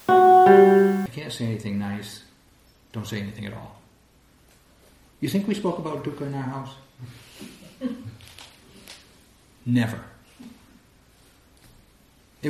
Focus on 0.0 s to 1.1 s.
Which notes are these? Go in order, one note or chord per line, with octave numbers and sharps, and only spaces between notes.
F#4
G3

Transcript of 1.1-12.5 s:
you can't say anything nice, don't say anything at all. You think we spoke about dukkha in our house? Never. It